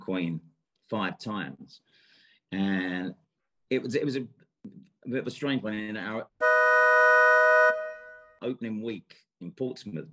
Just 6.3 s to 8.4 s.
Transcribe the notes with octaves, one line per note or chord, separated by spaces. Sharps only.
B4 D#5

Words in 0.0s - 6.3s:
Queen five times and it was it was a, a bit of a strange one. In our